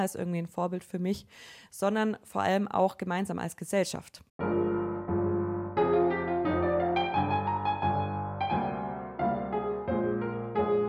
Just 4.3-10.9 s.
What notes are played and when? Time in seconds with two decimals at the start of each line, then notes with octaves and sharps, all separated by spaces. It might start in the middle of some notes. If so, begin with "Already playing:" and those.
4.39 G1 G2 F3 G#3 A#4
5.08 G1 G2 F3 G#3
5.77 F1 F2 C3 F3 G#4
5.93 F4
6.10 G4
6.28 F4
6.45 F1 F2 C3 F3 D#4
6.62 D5
6.80 F5
6.96 G5
7.13 G1 G2 D3 G#5
7.30 G#5
7.47 A#5
7.65 G#5
7.82 G1 G2 D3 G#5
8.41 G5
8.50 D2 C3 G3 A#3 G#5
9.19 D2 C3 G3 A#3 F5
9.52 G#4
9.88 A#1 A#2 G#3 C5
10.21 A#4
10.55 A#1 A#2 G#3 G#4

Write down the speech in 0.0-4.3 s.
ist irgendwie ein Vorbild für mich, sondern vor allem auch gemeinsam als Gesellschaft.